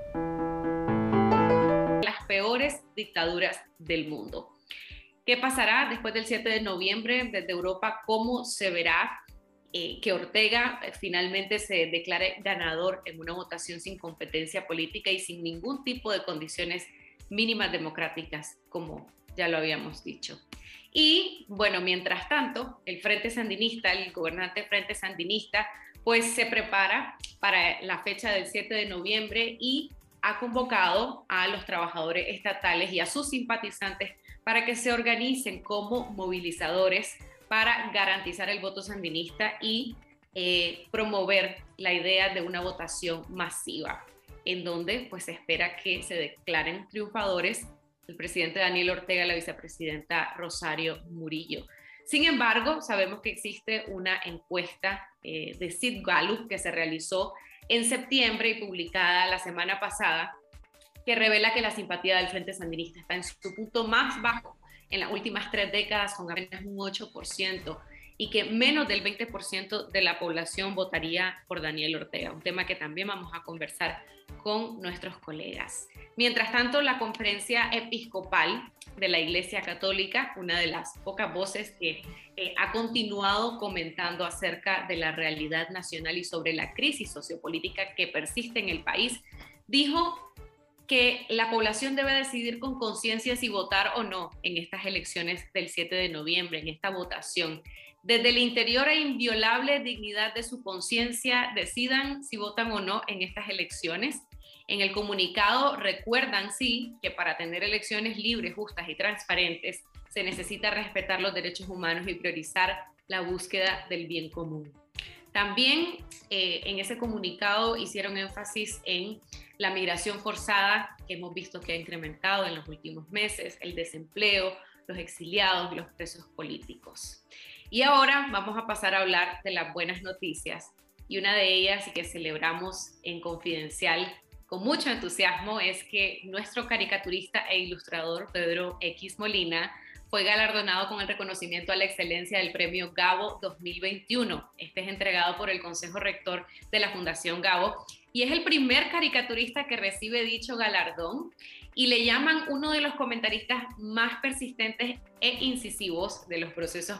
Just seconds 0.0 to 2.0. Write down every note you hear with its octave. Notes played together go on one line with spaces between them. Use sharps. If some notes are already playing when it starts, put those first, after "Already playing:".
Already playing: D5
E3
E3
E3
A2
A2 G4
A4
E3
B4
E3
D5
E3 D5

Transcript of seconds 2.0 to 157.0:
las peores dictaduras del mundo. ¿Qué pasará después del 7 de noviembre desde Europa? ¿Cómo se verá eh, que Ortega eh, finalmente se declare ganador en una votación sin competencia política y sin ningún tipo de condiciones mínimas democráticas, como ya lo habíamos dicho. Y bueno, mientras tanto, el Frente Sandinista, el gobernante Frente Sandinista, pues se prepara para la fecha del 7 de noviembre y ha convocado a los trabajadores estatales y a sus simpatizantes para que se organicen como movilizadores para garantizar el voto sandinista y eh, promover la idea de una votación masiva, en donde pues se espera que se declaren triunfadores el presidente Daniel Ortega y la vicepresidenta Rosario Murillo. Sin embargo, sabemos que existe una encuesta eh, de Sid Gallup que se realizó en septiembre y publicada la semana pasada, que revela que la simpatía del Frente Sandinista está en su punto más bajo en las últimas tres décadas con apenas un 8% y que menos del 20% de la población votaría por Daniel Ortega, un tema que también vamos a conversar con nuestros colegas. Mientras tanto, la conferencia episcopal de la Iglesia Católica, una de las pocas voces que eh, ha continuado comentando acerca de la realidad nacional y sobre la crisis sociopolítica que persiste en el país, dijo que la población debe decidir con conciencia si votar o no en estas elecciones del 7 de noviembre, en esta votación. Desde el interior e inviolable dignidad de su conciencia, decidan si votan o no en estas elecciones. En el comunicado recuerdan, sí, que para tener elecciones libres, justas y transparentes se necesita respetar los derechos humanos y priorizar la búsqueda del bien común. También eh, en ese comunicado hicieron énfasis en la migración forzada que hemos visto que ha incrementado en los últimos meses, el desempleo, los exiliados, los presos políticos. Y ahora vamos a pasar a hablar de las buenas noticias. Y una de ellas y que celebramos en Confidencial con mucho entusiasmo es que nuestro caricaturista e ilustrador Pedro X Molina fue galardonado con el reconocimiento a la excelencia del premio Gabo 2021. Este es entregado por el Consejo Rector de la Fundación Gabo y es el primer caricaturista que recibe dicho galardón y le llaman uno de los comentaristas más persistentes e incisivos de los procesos